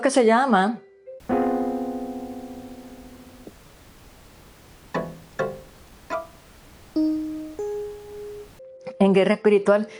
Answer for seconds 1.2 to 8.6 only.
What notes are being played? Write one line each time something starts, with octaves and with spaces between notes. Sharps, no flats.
B3 C4 F4 G#4
E3 F3 G#3 B3 D4 F#4
D2 G3 F#4 C5 F5
D#4 E4 F5 D6
D#4
G#4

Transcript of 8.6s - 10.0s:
en guerra espiritual